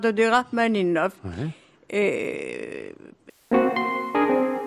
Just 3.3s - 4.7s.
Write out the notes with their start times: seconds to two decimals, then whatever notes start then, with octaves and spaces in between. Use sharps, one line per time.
3.51 A#3 C4 F#4
3.76 C6
4.15 D4 G#4 A#4
4.30 C4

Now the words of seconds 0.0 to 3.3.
de Rachmaninoff. Ouais. Et